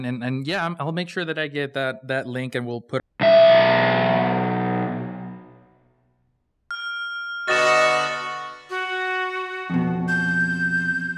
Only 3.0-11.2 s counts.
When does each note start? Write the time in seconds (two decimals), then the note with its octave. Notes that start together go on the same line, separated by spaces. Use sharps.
3.21 B1 E5
6.71 F6
7.48 B2 D3 F#4 D#5 A6 E7
8.70 F#4
9.70 F2 B2
10.08 G6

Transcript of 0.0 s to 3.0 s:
And and yeah, I'll make sure that I get that that link and we'll put